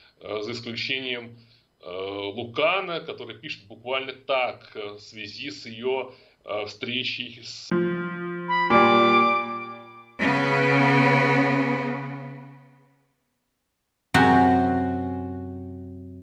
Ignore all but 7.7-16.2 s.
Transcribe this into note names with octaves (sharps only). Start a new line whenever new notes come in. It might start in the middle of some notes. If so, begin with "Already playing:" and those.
F3
B5
A#2 G3 D6
C#3 B3
F#2 C3 F#4 C5 C6